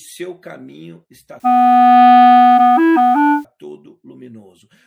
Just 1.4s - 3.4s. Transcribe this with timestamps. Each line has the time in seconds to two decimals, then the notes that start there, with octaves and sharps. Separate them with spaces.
1.45 B3
2.59 B3
2.77 E4
2.96 B3
3.15 D4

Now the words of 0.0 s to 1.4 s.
seu caminho está